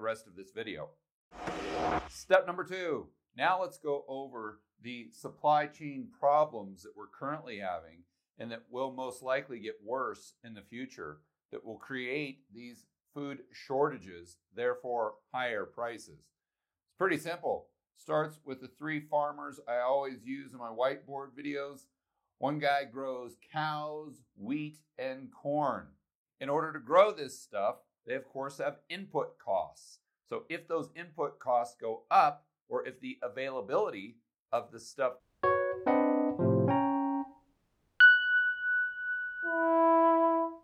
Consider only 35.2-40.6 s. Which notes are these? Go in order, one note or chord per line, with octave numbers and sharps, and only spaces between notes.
F#4 B4 C#5
C4 D4 B4 D#5 F#5
A2 C3 F3
C#4 G5 A#5
F#6
E4